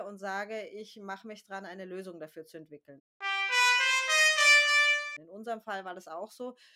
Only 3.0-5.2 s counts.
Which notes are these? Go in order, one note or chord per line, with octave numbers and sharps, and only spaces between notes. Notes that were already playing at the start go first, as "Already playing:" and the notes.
G4
B4
C5
D#5
D5
D5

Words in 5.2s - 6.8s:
In unserem Fall war das auch so.